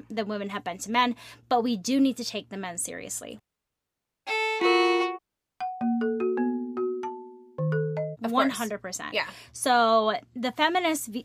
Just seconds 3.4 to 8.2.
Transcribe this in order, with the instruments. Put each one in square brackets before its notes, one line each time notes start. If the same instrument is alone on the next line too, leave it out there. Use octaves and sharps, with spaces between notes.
[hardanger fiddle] A4
[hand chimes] F4 A#4 [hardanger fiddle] F#4
[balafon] F#5
A#3
A4
F#4
B3
F#4
A5
D#3
A4
D#5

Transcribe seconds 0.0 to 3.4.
wom- than women have been to men. But we do need to take the men seriously.